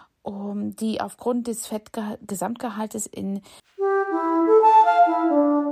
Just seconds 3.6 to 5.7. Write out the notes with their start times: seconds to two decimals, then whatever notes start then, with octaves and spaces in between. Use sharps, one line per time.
3.79 G4
4.11 E4
4.47 A4
4.62 A5
4.85 F5
5.06 E4
5.29 D4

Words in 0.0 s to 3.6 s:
um, die aufgrund des Fettgesamtgehaltes in